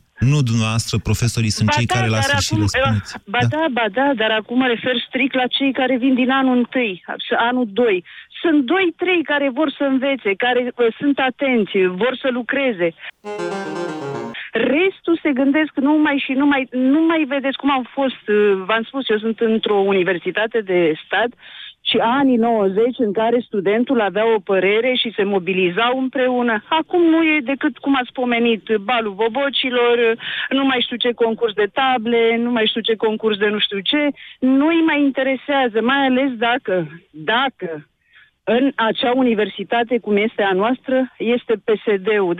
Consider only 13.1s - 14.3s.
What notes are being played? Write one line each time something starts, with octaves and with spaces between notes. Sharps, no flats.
G#3
F3
G3
D#3
F3
D#3
C#3
A#2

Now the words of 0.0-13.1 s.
Nu dumneavoastră, profesorii sunt ba cei da, care la sfârșit le spuneți. Ba da. da, ba da, dar acum mă refer strict la cei care vin din anul 1, anul 2. Sunt doi, trei care vor să învețe, care uh, sunt atenți, vor să lucreze.